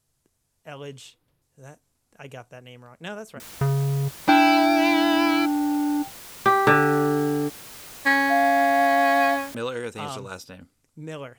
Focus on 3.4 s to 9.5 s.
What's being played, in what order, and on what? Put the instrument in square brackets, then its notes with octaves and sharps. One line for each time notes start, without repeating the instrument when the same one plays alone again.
[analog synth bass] C#3
[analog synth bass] D4 [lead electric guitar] E4 [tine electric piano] G5
[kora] G4
D3
[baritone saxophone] C#4
[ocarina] F5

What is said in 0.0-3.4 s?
Elledge. That I got that name wrong. No, that's right.